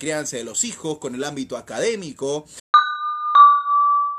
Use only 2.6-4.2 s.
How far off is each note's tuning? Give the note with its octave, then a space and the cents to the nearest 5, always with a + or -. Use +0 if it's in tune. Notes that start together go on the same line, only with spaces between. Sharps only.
D6 +45
D6 -25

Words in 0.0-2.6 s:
crianza de los hijos, con el ámbito académico,